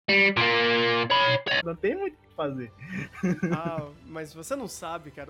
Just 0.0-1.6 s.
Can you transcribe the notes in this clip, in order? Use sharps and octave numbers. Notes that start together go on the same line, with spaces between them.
G3
A#2 A#3
C#5 B5
C#5 D#5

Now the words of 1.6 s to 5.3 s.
Não tem muito o que fazer. Ah, mas você não sabe, cara.